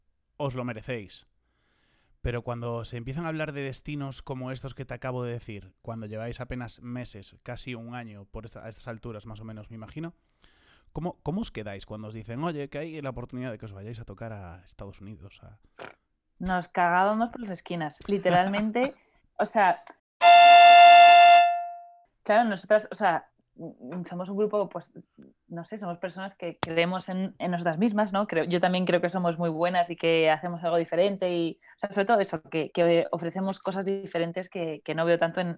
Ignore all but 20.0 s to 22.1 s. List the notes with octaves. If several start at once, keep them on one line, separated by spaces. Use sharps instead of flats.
F5 A5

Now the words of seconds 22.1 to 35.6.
claro, nosotras, o sea, somos un grupo, pues, no sé, somos personas que creemos en, en nosotras mismas, ¿no? Creo, yo también creo que somos muy buenas y que hacemos algo diferente y, o sea, sobre todo eso, que, que ofrecemos cosas diferentes que, que no veo tanto en,